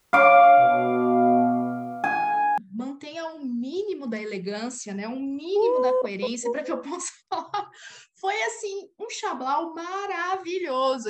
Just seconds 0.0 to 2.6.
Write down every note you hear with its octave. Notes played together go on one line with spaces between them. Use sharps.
C#5 F5 D6
B2
G#5